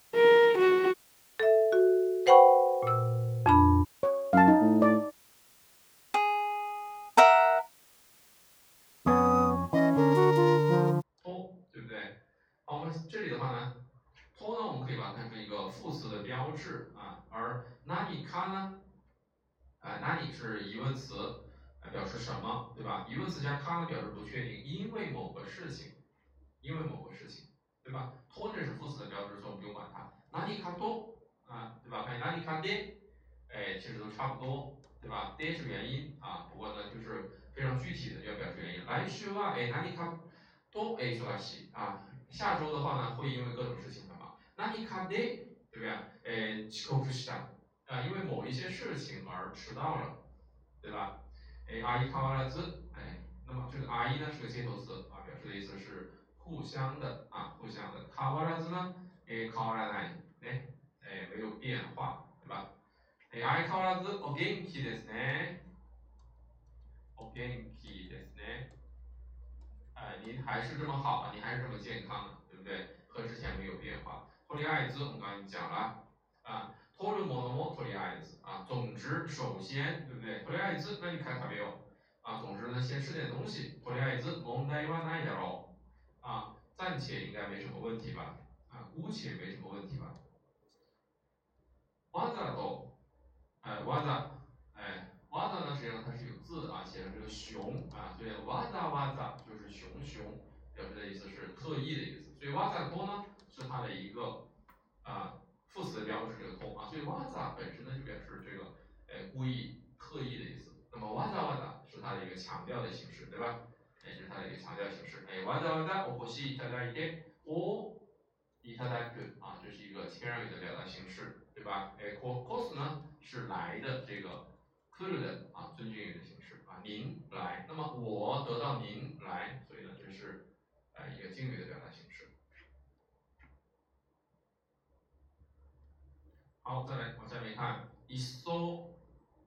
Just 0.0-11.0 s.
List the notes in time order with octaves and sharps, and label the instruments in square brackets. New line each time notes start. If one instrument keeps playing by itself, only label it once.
[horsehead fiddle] A#4
F#4
[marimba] A4 E5
F#4
B4 C5 F#5 G5 B5 C#6
A#2 E6
F2 D4 B5
[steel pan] C#5
[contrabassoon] F#2 [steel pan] F5 A5
[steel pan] D#4
[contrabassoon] A2
[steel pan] D5
[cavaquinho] G#4
A#4 E5 F#5 A#5
[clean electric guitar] F2 C#4 [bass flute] B3 [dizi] D#6
[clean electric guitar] E3 [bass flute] C#4 [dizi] D#5
[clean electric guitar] D3 [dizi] A#4
[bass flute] F#4
F4
F3